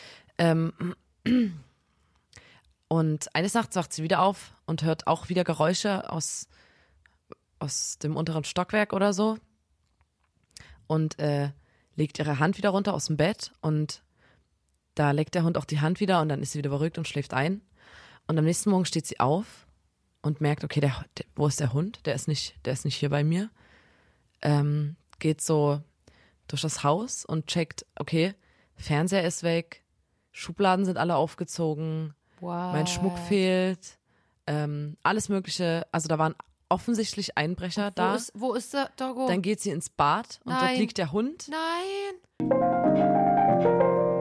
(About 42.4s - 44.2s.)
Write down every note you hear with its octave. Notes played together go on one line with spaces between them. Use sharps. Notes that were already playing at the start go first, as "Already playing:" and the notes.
Already playing: C3 F3 A#3 D#4
C5
F5
F5
D3 G3 C4 D#4 D#5
F5
G5
F5
G5
C3 F3 C4 D5
A#4
C5
D5